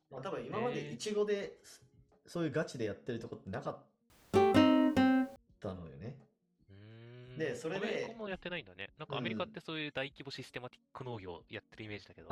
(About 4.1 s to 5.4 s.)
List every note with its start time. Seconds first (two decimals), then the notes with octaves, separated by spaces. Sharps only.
4.34 A3 G4
4.54 C4 D#4
4.97 C4